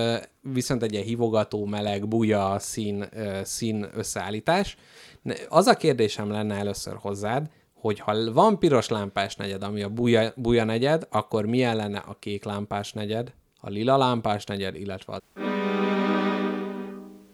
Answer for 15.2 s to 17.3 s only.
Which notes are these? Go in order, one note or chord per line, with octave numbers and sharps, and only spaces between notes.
G3 G#3 B3 D#4